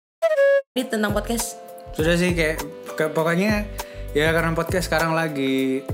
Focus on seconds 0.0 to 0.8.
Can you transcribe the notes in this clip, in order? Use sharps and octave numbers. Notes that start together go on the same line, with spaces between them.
E5
D#5
C#5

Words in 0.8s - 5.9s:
nih tentang podcast? Sudah sih kayak ke- pokoknya ya karena podcast sekarang lagi